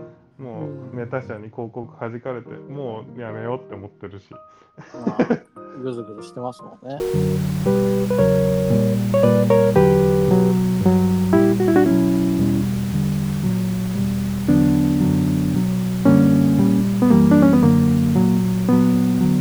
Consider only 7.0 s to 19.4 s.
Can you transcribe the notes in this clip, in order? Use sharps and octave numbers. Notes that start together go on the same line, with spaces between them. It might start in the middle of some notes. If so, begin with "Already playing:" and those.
Already playing: F#4 A#4
F#2 D3 F#3
B2 G3 G4 B4
B4
E2 C#3 F#3 A#4 C#5
A#2 G3
C#5
A#2 G3 B4 D5
A#4 C#5
E2 D3 F#3 G4 B4
B2 F#3
G2 F#3
A#2 G3 E4 G4
F#4
E4
D4 F#4
B2 F#3 C#4 E4
E2 B2 G3
E2 D3 G3
A#2 F#3
E2 B2 G3
E2 D3 F#3 B3 D4
F#2 D3 F#3
B2 F#3
F#2 D3 G3 A#3 C#4
A#2 G3
B3
F#2 E3 G3 A#3
D4
C#4
B3
F#2 D3 F#3 A#3
A#2 F#3
A#2 F#3 B3
D3 F#3